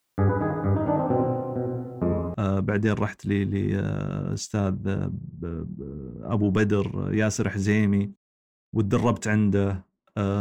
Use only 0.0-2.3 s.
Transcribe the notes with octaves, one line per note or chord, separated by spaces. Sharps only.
G2 G#4
B4
D#3 G#4
G2
D#4
D#3 D4
C4
B2 C4
B2
F2 G#3